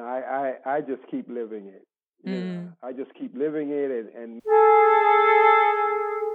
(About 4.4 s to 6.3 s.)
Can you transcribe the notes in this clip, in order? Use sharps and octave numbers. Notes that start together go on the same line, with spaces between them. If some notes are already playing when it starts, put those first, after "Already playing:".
G#4 A4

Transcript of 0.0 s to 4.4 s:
I I, I just keep living it. Yeah, mm. I just keep living it and, and